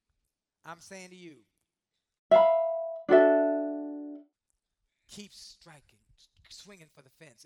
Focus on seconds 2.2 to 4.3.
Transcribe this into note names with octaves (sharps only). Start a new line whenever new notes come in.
E5 F5 B5
D4 F#4 A4 E5